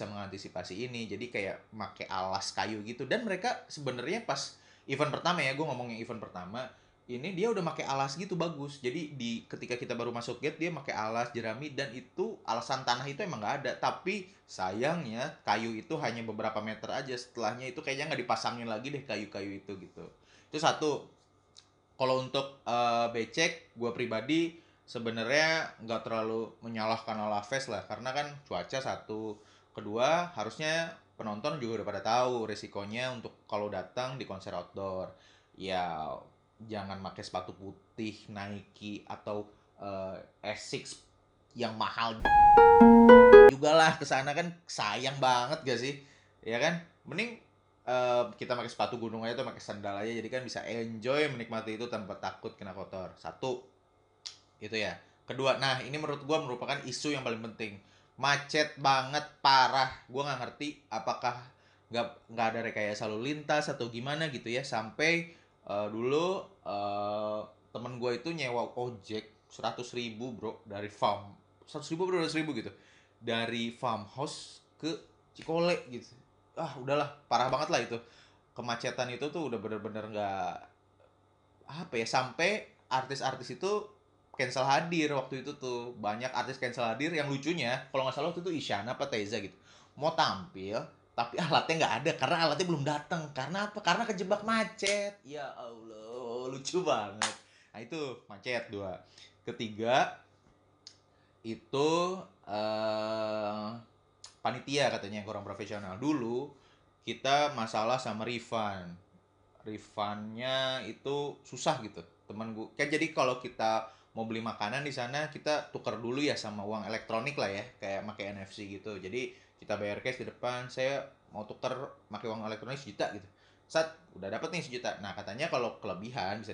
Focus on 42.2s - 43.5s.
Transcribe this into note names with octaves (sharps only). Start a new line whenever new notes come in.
G#5
A#4
A#3
B4
G#4